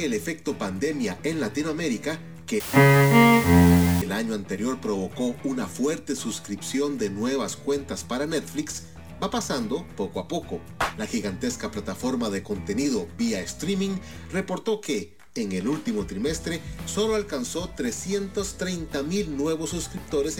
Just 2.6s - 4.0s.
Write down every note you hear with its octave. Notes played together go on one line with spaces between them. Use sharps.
C#3
A#3
F2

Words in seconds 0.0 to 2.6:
el efecto pandemia en Latinoamérica, que